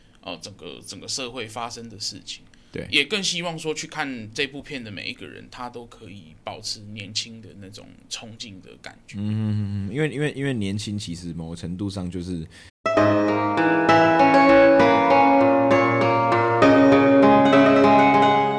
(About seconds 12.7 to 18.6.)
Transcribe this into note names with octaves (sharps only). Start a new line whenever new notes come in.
E5
G#2 D#5
A#3
E3
E3 E5
C#4
C#5
E3
A#3 B4
C#4
A#2
A#2 C#5
A#3
A#2
C#3 D#5
C#3
G#3
F#5
C#3 E5
D#5
E5
G#3
F#5
G#3
F#5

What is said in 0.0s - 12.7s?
呃整个整个社会发生的事情。对，也更希望说去看这部片的每一个人，他都可以保持年轻的那种冲劲的感觉。嗯，因为因为因为年轻，其实某个程度上就是。